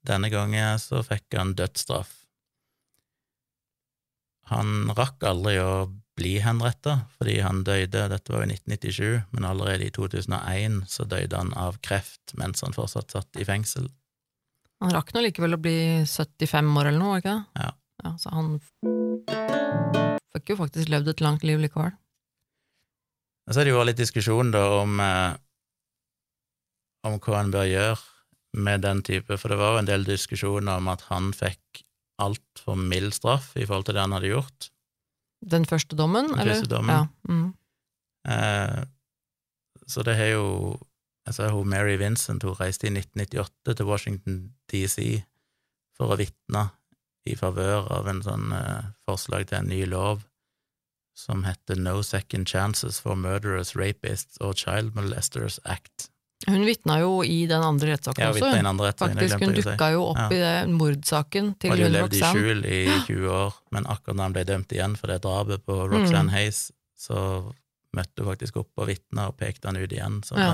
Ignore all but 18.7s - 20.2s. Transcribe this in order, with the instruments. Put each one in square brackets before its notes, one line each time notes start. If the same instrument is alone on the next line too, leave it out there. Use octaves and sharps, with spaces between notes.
[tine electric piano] A3 F4 B4
[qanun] A3 A#5 C#6 [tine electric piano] E5
[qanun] C#4 D4
[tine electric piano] A#2 D#3 F3
[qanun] A3 D4 D#5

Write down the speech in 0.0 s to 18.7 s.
Denne gangen så fikk han dødsstraff. Han rakk aldri å bli henretta, fordi han døde, dette var jo i 1997, men allerede i 2001 så døde han av kreft mens han fortsatt satt i fengsel. Han rakk nå likevel å bli 75 år eller noe, ikke det? Ja. ja så han